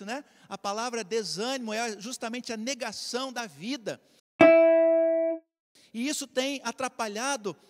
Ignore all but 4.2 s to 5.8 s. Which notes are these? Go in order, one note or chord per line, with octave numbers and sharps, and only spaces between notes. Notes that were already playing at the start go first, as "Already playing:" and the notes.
E4